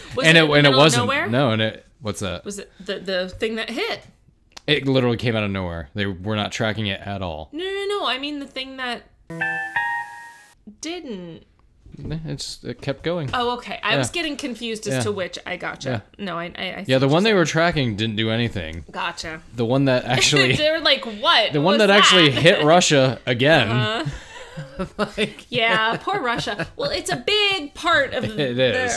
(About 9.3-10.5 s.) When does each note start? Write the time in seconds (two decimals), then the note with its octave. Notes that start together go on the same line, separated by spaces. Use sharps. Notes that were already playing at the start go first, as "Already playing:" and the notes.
Already playing: E3
9.41 G5 A5
9.76 G#5 A#5